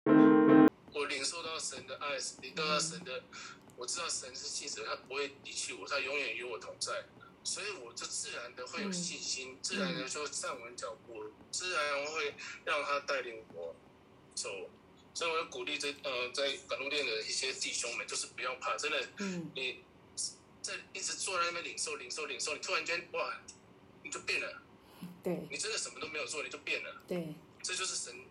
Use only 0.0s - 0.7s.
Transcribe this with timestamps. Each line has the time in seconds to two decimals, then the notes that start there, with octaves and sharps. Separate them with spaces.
0.06 D#3 A3 C4
0.48 D#3 A3 C4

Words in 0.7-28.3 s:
我领受到神的爱，领受到神的，我知道神是信实，他不会离弃我，他永远与我同在，所以我就自然的会有信心，自然的就站稳脚步，自然会让他带领我走。所以，我要鼓励这呃，在赶路店的一些弟兄们，就是不要怕，真的，嗯，你在一直坐在那边领受、领受、领受，你突然间哇，你就变了，对，你真的什么都没有做，你就变了，对，这就是神